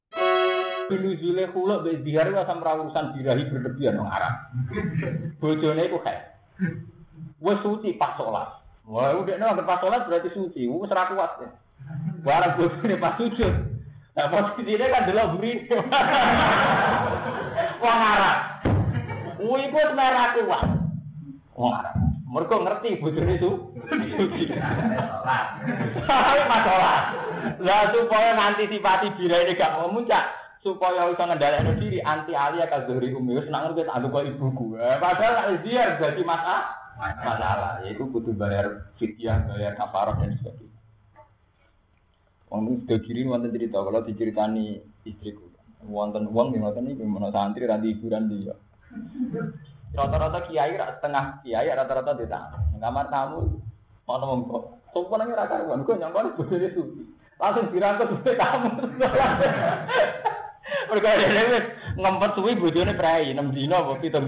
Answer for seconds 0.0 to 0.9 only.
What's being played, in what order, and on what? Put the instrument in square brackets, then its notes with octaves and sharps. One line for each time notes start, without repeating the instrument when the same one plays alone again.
[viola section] F#4 C#5 E5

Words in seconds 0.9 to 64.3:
nuzule khuluk be dihar wa sama urusan birahi berlebihan wong Arab. Bojone iku kae. Wes suci pas sholat. Wah, udah nek pas sholat berarti suci. Wes ora kuat. Barang bojone pas sujud. Nah, posisinya kan delok buri. Wong Arab. Wih, kok merah kuat. Wong Arab. Mereka ngerti bojone itu. Tapi masalah. Lah supaya nanti sifati bira ini gak mau muncak, supaya bisa ngendalikan diri anti alia kazuri umi wis nak ngerti tak kok. Eh, padahal ziar jadi masalah. Masalah, yaitu butuh bayar fidyah, bayar kafarah dan sebagainya. Wong sudah kiri wonten cerita kalau diceritani istriku. Wonten uang nih wonten ini gimana santri ranti hiburan dia. Rata-rata kiai setengah kiai rata-rata di tangan. Kamar tamu Ono. Sopo nang ora karuan, kok nyangkone bojone suci. Langsung dirangkut suwe kamu. Mereka dhewe wis ngempet suwi bojone prei 6 dina apa 7